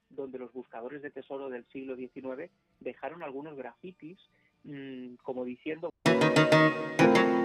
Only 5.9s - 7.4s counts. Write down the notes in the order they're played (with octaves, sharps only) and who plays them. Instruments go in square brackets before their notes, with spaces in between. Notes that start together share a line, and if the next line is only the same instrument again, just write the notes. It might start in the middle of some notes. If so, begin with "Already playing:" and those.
[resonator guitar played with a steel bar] E3 [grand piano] A#3 C#4 F#4 B4
[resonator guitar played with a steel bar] D#3
D#3
D#3
[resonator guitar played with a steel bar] E3 [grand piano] A3 C4 F4 A#4
[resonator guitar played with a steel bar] F#3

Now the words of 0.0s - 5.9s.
donde los buscadores de tesoro del siglo XIX dejaron algunos grafitis mm, como diciendo,